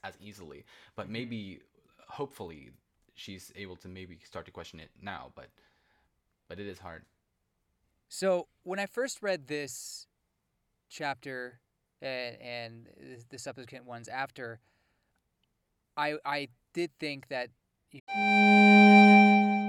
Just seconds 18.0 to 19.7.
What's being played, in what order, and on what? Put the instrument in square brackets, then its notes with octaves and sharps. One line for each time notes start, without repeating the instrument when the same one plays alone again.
[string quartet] G#3 G5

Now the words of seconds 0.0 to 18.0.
as easily. But Mm-hmm. maybe, hopefully, she's able to maybe start to question it now. But, but it is hard. So when I first read this chapter and, and the subsequent ones after, I I did think that you